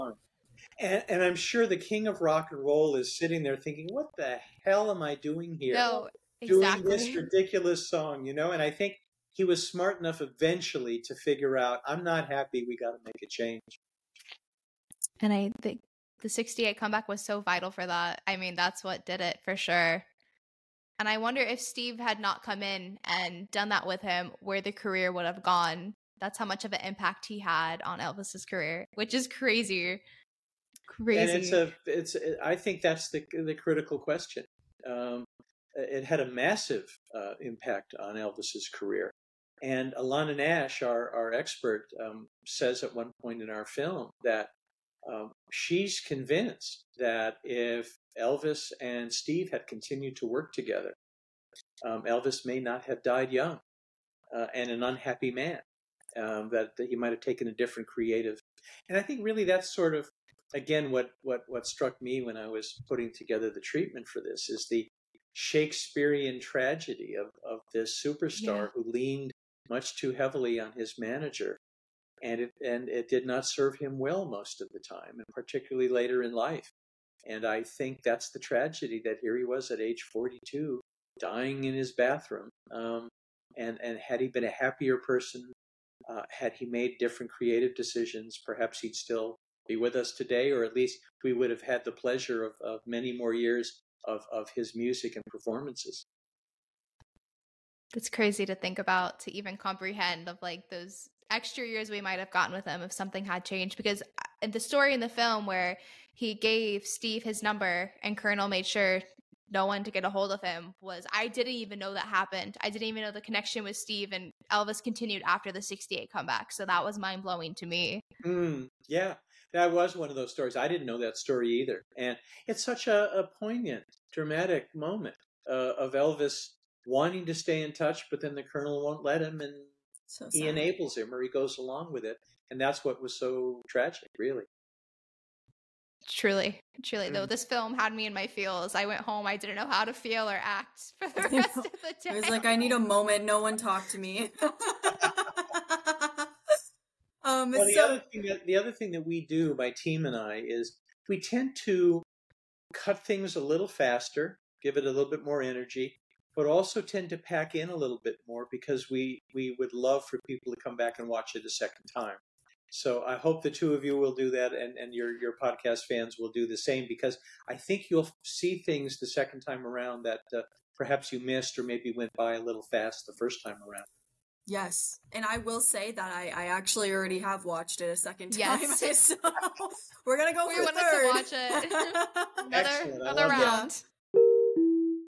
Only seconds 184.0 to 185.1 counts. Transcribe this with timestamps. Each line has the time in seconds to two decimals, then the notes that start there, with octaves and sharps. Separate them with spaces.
184.14 G4 A#4
184.56 E4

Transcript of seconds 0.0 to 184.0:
farm. And, and I'm sure the king of rock and roll is sitting there thinking, "What the hell am I doing here? No, doing this ridiculous song?" You know. And I think he was smart enough eventually to figure out, "I'm not happy. We got to make a change." And I think the 68 comeback was so vital for that. I mean, that's what did it for sure. And I wonder if Steve had not come in and done that with him, where the career would have gone. That's how much of an impact he had on Elvis's career, which is crazy. Crazy. And it's a, it's. I think that's the the critical question. Um, it had a massive uh, impact on Elvis's career, and Alanna Nash, our our expert, um, says at one point in our film that um, she's convinced that if Elvis and Steve had continued to work together, um, Elvis may not have died young uh, and an unhappy man. Um, that, that he might have taken a different creative, and I think really that's sort of again what what what struck me when I was putting together the treatment for this is the Shakespearean tragedy of of this superstar Yeah. who leaned much too heavily on his manager, and it and it did not serve him well most of the time, and particularly later in life. And I think that's the tragedy that here he was at age 42, dying in his bathroom. Um, and and had he been a happier person, uh, had he made different creative decisions, perhaps he'd still be with us today, or at least we would have had the pleasure of, of many more years of, of his music and performances. It's crazy to think about to even comprehend of like those extra years we might have gotten with him if something had changed because uh, the story in the film where he gave steve his number and colonel made sure no one to get a hold of him was i didn't even know that happened i didn't even know the connection with steve and elvis continued after the 68 comeback so that was mind-blowing to me Mm, yeah, that was one of those stories. I didn't know that story either. And it's such a, a poignant, dramatic moment uh, of Elvis wanting to stay in touch, but then the colonel won't let him, and So he enables him or he goes along with it. And that's what was so tragic, really. truly truly though Mm. this film had me in my feels i went home i didn't know how to feel or act for the rest of the day It was like I need a moment. No one talked to me. um. Well, the so other thing that the other thing that we do, my team and I, is we tend to cut things a little faster, give it a little bit more energy, but also tend to pack in a little bit more because we we would love for people to come back and watch it a second time. So I hope the two of you will do that, and, and your your podcast fans will do the same because I think you'll see things the second time around that uh, perhaps you missed or maybe went by a little fast the first time around. yes, and I will say that I I actually already have watched it a second time. Yes. so we're gonna go We for wanted to watch it. another Excellent. I another love that.